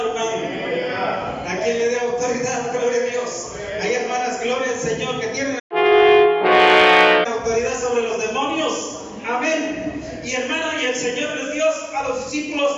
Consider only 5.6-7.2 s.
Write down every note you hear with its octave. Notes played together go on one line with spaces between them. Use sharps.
E3 F4 F#4 G#4
B2 F3 F#3 D#4 F#4 A4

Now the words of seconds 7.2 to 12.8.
autoridad sobre los demonios. Amén. Y hermano, y el Señor les dio a los discípulos